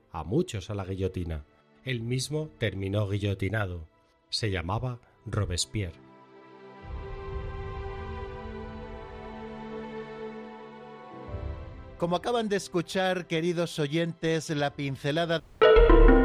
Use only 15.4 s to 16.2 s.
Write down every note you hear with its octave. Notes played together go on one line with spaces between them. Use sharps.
A4 B4 D#5
E1 A#4
D1 E4 F4
C4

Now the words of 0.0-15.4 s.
a muchos a la guillotina. Él mismo terminó guillotinado. Se llamaba Robespierre. Como acaban de escuchar, queridos oyentes, la pincelada